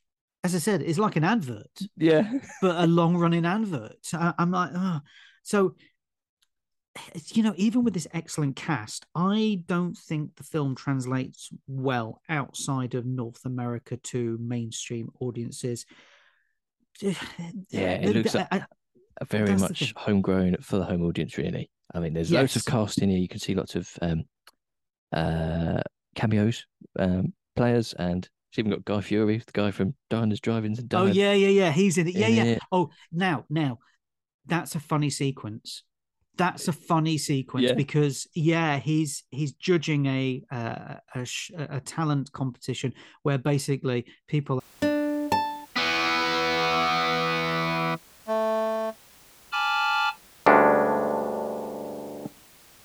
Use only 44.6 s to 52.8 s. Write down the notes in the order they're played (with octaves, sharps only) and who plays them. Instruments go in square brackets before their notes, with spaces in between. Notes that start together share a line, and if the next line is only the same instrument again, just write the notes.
[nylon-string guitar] D4
A5
[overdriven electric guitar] E3 B3
[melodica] A3
[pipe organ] G#5 A5 B5 D6 F6
[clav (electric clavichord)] D2 G2 G#3 C#4 D4